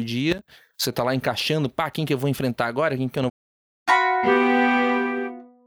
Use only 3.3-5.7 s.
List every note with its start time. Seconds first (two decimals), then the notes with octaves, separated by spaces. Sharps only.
3.88 F4 F#4 B5
4.24 B3 G4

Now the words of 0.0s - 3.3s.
dia. Você tá lá encaixando, pá, quem que eu vou enfrentar agora, quem que eu não